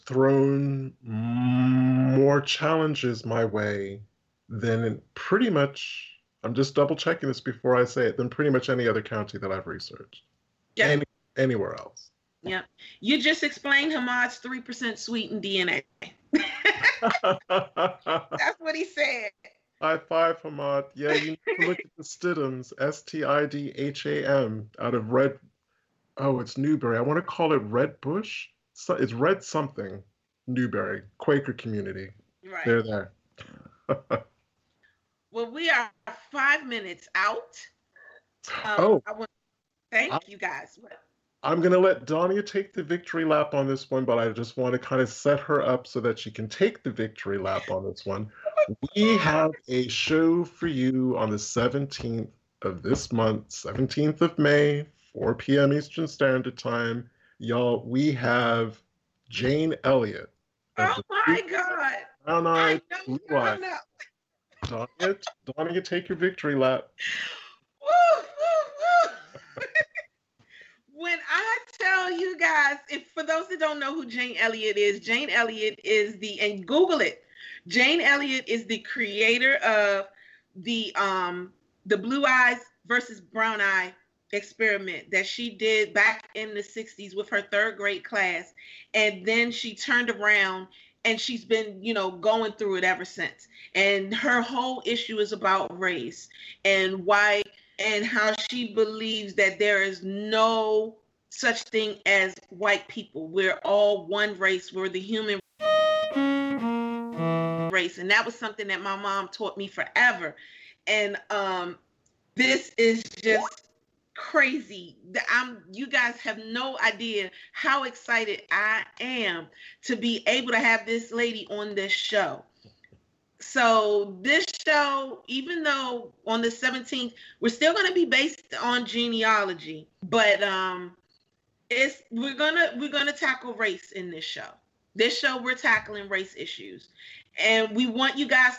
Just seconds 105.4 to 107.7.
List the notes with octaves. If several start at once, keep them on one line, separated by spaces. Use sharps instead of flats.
D#5
C#4
A#3
E3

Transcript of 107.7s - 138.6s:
race. And that was something that my mom taught me forever. And um, this is just crazy. I'm you guys have no idea how excited I am to be able to have this lady on this show so this show, even though on the 17th, we're still going to be based on genealogy, but um, it's we're gonna we're gonna tackle race in this show. This show, we're tackling race issues. And we want you guys